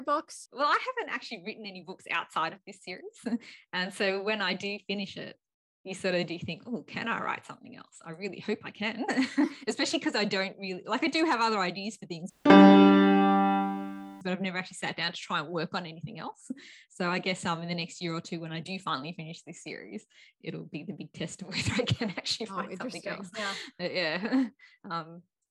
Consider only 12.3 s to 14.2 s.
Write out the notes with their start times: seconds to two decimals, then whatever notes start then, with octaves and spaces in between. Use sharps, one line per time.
12.45 G3 D4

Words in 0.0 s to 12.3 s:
books? Well i haven't actually written any books outside of this series. And so when i do finish it you sort of do think, oh, can I write something else? I really hope I can, especially because I don't really like I do have other ideas for things,